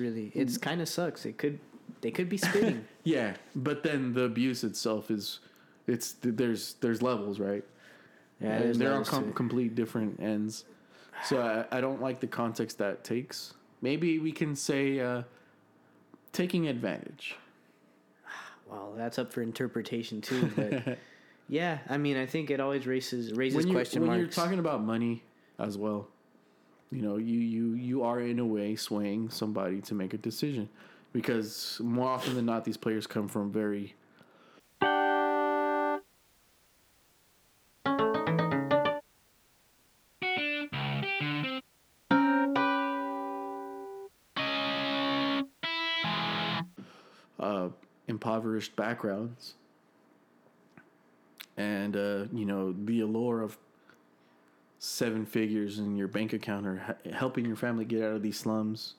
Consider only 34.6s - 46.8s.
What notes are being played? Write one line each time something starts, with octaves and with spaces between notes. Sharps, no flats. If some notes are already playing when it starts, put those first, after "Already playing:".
D4 G4 F#5 G5
C#4
A3
D#4
E3
D#4
C#3
D4
D5
F#4
D4
C#2
G4
D3
C4
C4 C#4 A#4
G4 B4
C#4 D#5
E4
E3 G#3